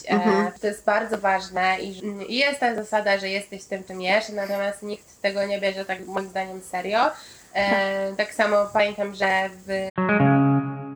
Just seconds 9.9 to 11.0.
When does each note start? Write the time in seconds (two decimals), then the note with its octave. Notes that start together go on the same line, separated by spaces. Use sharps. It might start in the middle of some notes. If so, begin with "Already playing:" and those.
9.98 F#3
10.09 G#3
10.20 C#3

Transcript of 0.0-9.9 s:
Mhm. E, to jest bardzo ważne i, i jest ta zasada, że jesteś tym, czym jesz, natomiast nikt tego nie bierze tak moim zdaniem serio. E, tak samo pamiętam, że w,